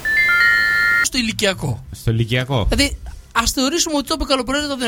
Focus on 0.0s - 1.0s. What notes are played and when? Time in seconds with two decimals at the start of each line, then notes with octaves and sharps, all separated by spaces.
0.05 A6
0.17 C7
0.29 F6
0.40 A#6